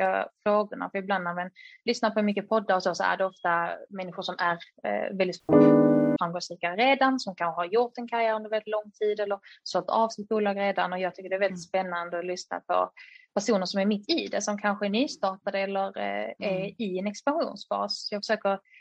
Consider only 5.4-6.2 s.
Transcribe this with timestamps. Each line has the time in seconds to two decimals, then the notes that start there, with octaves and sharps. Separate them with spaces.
5.49 D#3 G#3 B3 D4